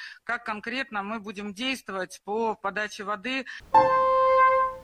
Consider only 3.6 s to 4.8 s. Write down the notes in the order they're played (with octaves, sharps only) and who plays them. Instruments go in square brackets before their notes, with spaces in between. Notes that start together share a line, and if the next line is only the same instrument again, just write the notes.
[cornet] C5 [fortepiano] A5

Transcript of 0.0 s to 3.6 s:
как конкретно мы будем действовать по подаче воды